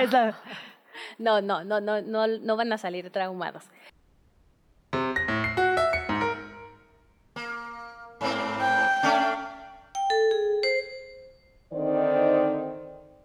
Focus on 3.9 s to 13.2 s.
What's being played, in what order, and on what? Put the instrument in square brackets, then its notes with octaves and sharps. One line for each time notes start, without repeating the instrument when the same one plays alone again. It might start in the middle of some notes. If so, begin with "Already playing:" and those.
[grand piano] C3
A#6
A2
C7
F#4
E5
C#7
G#2
A#4
[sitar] A#3
G#2 A#3 C4
[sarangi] G5
[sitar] A3 C#4 D4
[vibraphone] G5
A4
G#4
C5
[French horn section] D3 D#3 C4 D#4 C5 D5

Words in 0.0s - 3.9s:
Es la- No, no, no, no, no, no van a salir traumados.